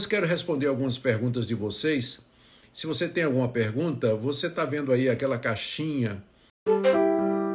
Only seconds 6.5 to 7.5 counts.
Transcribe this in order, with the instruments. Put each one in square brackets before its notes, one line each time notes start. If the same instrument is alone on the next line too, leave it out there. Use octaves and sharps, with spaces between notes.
[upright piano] G3 [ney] A4
[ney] C5
[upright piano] E4 G4
G3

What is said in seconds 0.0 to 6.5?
quero responder algumas perguntas de vocês. Se você tem alguma pergunta, você está vendo aí aquela caixinha